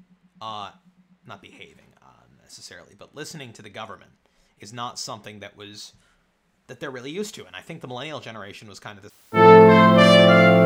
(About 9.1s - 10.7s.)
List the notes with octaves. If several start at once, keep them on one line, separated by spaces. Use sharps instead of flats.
A2 F3 A3 C4 A4
C5
D5
F5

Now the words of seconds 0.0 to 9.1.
uh, not behaving uh, necessarily, but listening to the government is not something that was that they're really used to, and I think the millennial generation was kind of the